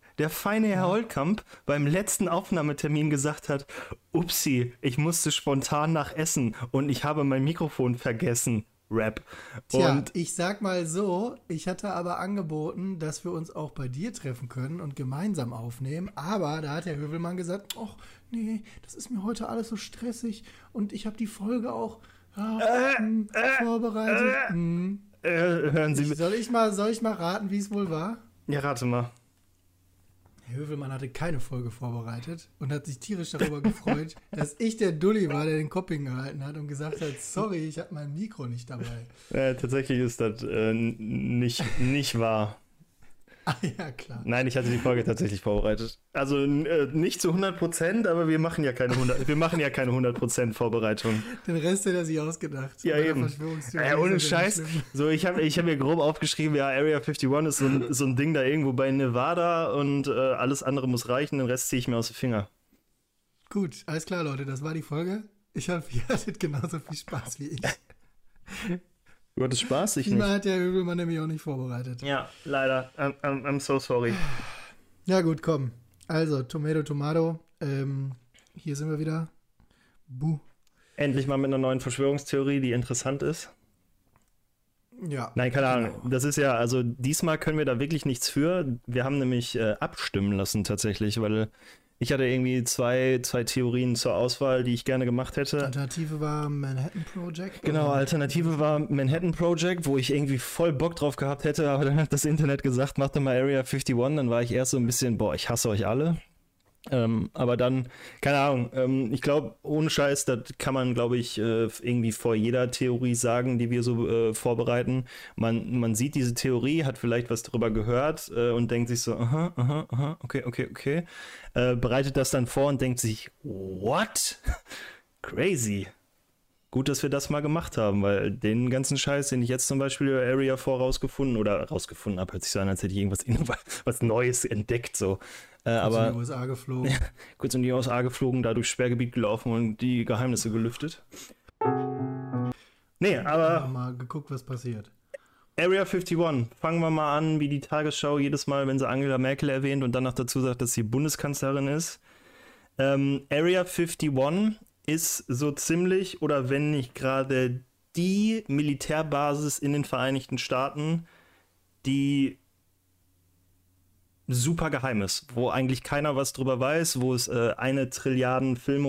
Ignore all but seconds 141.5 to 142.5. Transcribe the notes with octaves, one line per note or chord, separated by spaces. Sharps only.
A4
C3 F#4 G#4
C3
B2